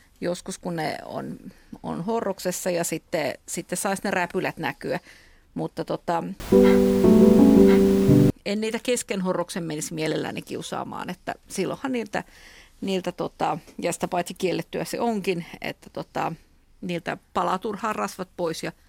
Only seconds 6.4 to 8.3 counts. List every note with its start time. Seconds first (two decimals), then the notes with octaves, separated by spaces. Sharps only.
6.52 G3 B3
7.04 F#3 A3
7.21 G3 B3
7.38 A3 C#4
7.55 G3 B3
8.08 B2 D3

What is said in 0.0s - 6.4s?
joskus, kun ne on, on horroksessa ja sitten, sitten saisi ne räpylät näkyä. Mutta tota,